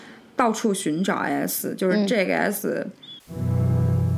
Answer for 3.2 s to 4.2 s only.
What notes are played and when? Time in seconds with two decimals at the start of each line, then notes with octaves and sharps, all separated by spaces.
3.30 F#2 B2 E3